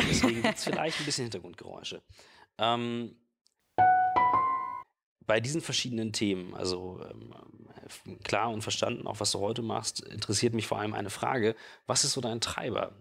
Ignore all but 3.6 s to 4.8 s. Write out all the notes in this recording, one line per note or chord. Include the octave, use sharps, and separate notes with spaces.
F#5
B5
C6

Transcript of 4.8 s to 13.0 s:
bei diesen verschiedenen Themen, also ähm, klar und verstanden, auch was du heute machst, interessiert mich vor allem eine Frage, was ist so dein Treiber?